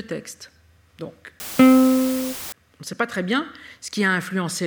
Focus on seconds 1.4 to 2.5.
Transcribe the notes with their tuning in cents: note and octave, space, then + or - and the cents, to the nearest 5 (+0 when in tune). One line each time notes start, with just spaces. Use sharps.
C4 -15